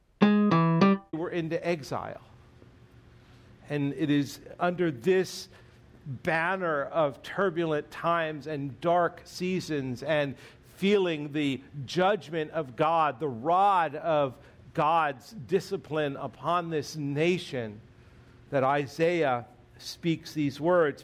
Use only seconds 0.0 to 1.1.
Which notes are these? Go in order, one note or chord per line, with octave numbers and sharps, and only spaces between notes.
G#3
E3
G3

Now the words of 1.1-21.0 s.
were into exile. And it is under this banner of turbulent times and dark seasons and feeling the judgment of God, the rod of God's discipline upon this nation, that Isaiah speaks these words.